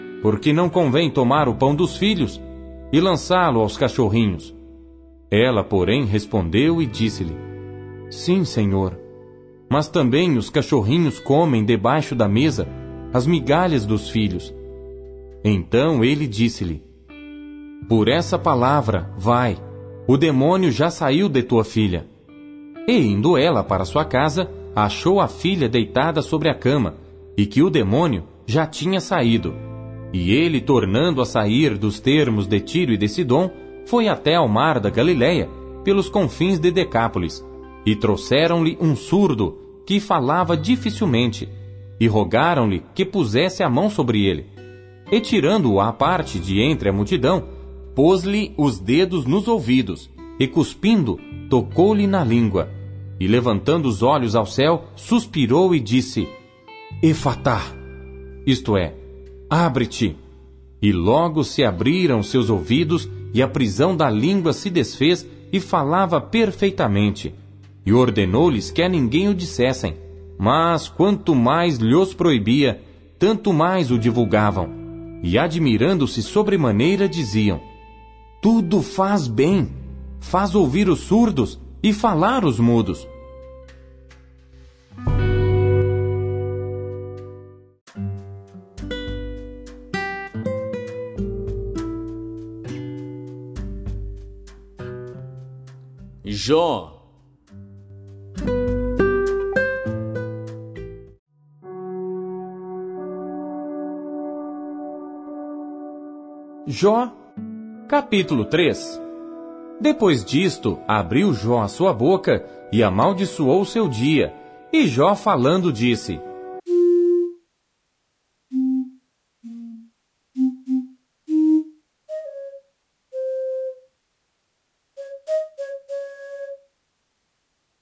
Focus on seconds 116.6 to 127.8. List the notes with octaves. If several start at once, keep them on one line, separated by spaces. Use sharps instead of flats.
F4
C4
A#3
C4
C4
D#4
D#5
D#5
C#5
C5
C#5
D#5
C#5
C#5